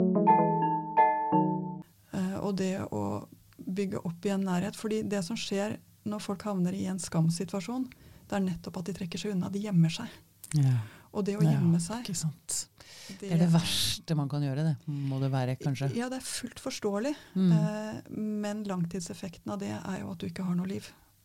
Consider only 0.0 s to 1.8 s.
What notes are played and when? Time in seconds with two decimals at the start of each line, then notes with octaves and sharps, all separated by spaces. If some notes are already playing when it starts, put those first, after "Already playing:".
Already playing: F#3 A3
0.15 E3 G#3
0.27 A4 D#5 F#5 A5
0.38 E3 G#3
0.62 D#4
0.97 A4 D#5 F#5 A5
1.32 D#3 F#3 D#4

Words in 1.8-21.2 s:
Eh, og det å bygge opp igjen nærhet. fordi det som skjer når folk havner i en skamsituasjon, det er nettopp at de trekker seg unna. De gjemmer seg. ja. Og det å gjemme Ja, seg sant. Det er det verste man kan gjøre, det. Må det være, kanskje. Ja, det er fullt forståelig. Mm. Eh, men langtidseffekten av det er jo at du ikke har noe liv.